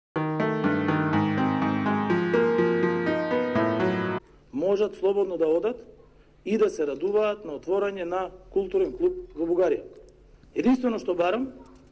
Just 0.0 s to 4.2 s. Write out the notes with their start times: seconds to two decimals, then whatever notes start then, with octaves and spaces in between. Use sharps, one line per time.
0.16 D#3
0.40 A3
0.64 G2
0.88 D#3
1.13 G#2
1.37 C4
1.62 G#2
1.86 G#3
2.10 F3
2.34 A#3
2.58 F3
2.83 F3
3.06 D#4
3.31 B3
3.55 A2
3.80 F#3